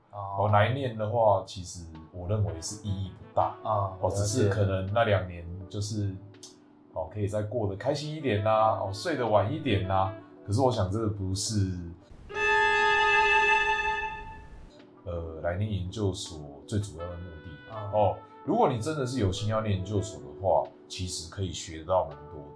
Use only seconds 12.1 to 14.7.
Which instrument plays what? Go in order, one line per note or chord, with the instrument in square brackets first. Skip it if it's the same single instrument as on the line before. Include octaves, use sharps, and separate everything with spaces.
[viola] G#4 A5